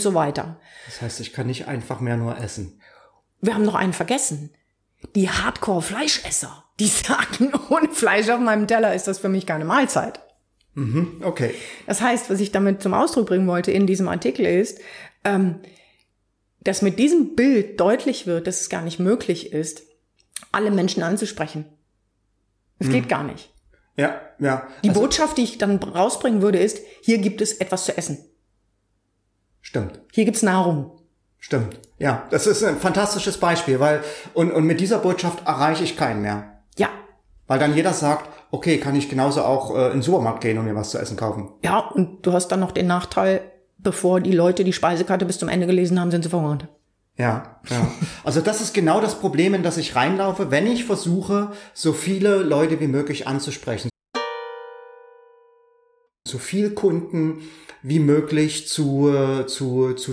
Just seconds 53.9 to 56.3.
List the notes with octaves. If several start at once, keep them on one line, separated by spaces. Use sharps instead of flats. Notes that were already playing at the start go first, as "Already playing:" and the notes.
A#4 B4 D5 G5